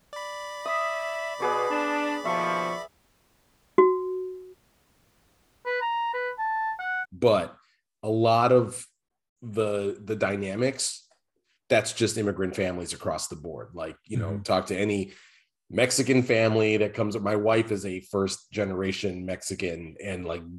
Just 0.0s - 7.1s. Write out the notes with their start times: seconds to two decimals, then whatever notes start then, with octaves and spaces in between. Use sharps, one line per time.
0.13 D5 B5
0.65 E5 D#6
1.40 B2 B3 G#4 C#5 D6
1.70 D4 A5
2.25 D#2 B2 F3 E5 C#6
3.78 F#4
5.66 B4
5.82 A#5
6.14 B4
6.39 A5
6.79 F#5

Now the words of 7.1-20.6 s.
but a lot of the the dynamics that's just immigrant families across the board. Like you know, mm-hmm. talk to any Mexican family that comes up. My wife is a first generation Mexican, and like